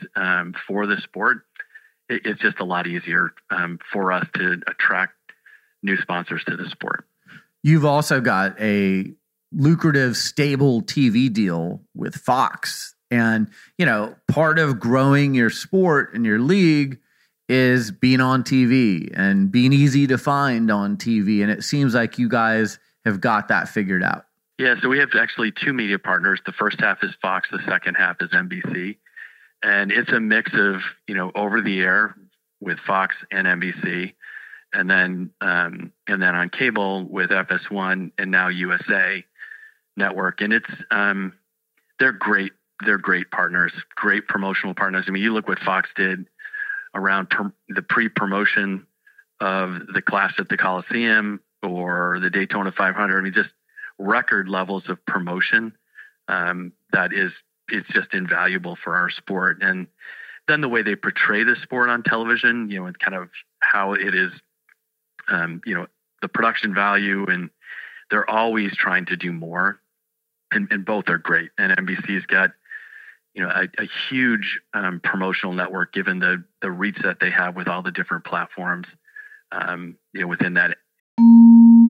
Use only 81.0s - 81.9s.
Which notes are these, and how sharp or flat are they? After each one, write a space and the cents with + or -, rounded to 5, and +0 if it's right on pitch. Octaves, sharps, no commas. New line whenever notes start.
A#3 -15